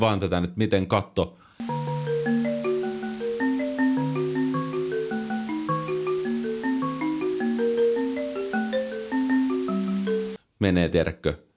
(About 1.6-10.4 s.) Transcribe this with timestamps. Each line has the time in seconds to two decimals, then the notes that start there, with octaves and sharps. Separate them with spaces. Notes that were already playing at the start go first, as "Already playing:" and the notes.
Already playing: A#3
1.69 D3
1.87 D3
2.07 A#4
2.26 A#3
2.45 D5
2.64 F#4
2.83 A3
3.03 A3
3.20 A#4
3.40 C4
3.59 D5
3.79 C4
3.97 D3
4.16 F#4
4.35 C4
4.54 D#3
4.73 F#4
4.92 A4
5.11 A3
5.30 A3
5.49 D#4
5.69 D#3
5.88 F#4
6.07 F#4
6.25 A#3
6.44 A4
6.64 C4
6.82 D#3
7.01 D#4
7.21 F#4
7.40 A#3
7.59 A#4
7.78 A#4
7.96 C4
8.17 D5
8.36 G4
8.53 A3
8.73 C5
8.92 A4
9.12 C4
9.30 C4
9.50 F#4
9.68 G3
9.88 G3
10.07 A4